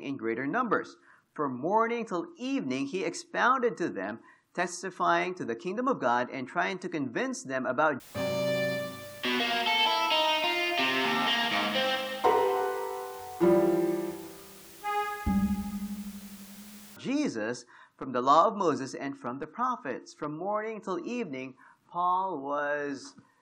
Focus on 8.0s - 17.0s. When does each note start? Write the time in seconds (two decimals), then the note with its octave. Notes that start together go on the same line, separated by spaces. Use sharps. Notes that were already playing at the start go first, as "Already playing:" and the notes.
8.15 G#2 C3 F#3 D5
9.25 B2
9.40 A#3
9.67 A4
9.86 E4
10.11 D#4
10.44 F4
10.79 C3
11.05 D#2
11.27 A#3
11.51 G#2
11.75 C4
12.24 G4 A4 B4 F#5 A#5 C6
13.40 E3 F3 G3
14.83 G#4
15.26 G3 G#3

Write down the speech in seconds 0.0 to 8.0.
in greater numbers. From morning till evening, he expounded to them testifying to the kingdom of God and trying to convince them about